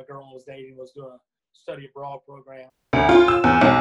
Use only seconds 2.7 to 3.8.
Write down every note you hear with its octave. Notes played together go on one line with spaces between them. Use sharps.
D2
F4
E6
E2
B1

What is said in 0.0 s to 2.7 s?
A girl I was dating was doing a study abroad program.